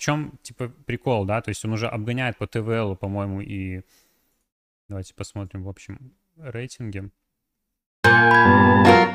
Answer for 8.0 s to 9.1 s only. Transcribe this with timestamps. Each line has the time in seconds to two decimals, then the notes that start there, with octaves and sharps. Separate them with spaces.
8.04 A#2 G#5 G6
8.31 B5 G#6
8.45 G2 B3 A5
8.85 F#3 F4 A#4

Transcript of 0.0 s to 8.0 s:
чем, типа, прикол, да? То есть он уже обгоняет по ТВЛ, по-моему, и... Давайте посмотрим, в общем, рейтинге.